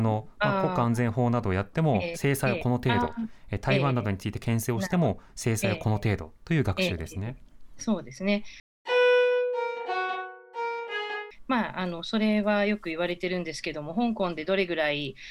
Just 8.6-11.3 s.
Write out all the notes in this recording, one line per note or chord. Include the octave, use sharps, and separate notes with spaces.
B4
A#4
F#4
A#4
G#4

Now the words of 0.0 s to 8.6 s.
あの、まあ、国家安全法などをやってもえ、え制裁はこの程度、あえ台湾などについて牽制をしても、制裁はこの程度という学習ですね。そうですね、